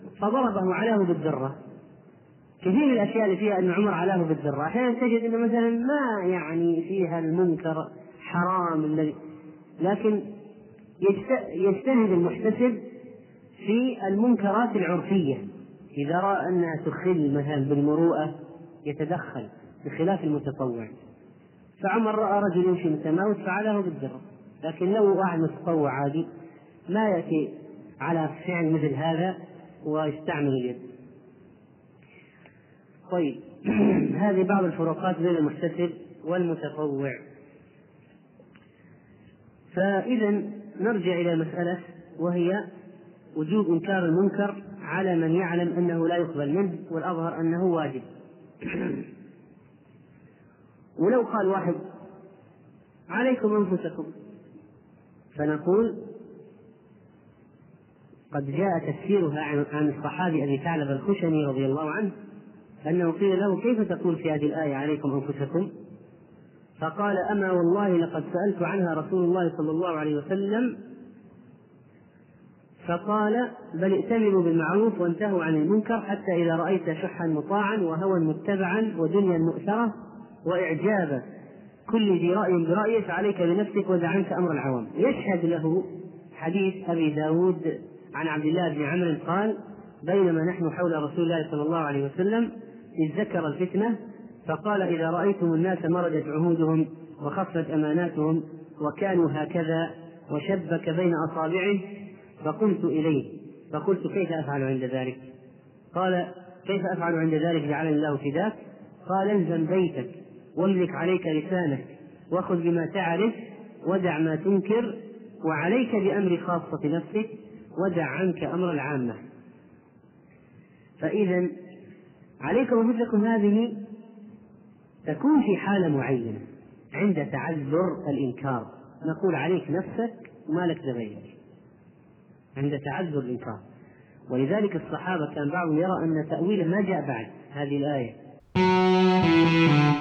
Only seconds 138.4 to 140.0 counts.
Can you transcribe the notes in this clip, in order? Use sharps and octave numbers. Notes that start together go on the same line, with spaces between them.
F#3
E3
E3
D3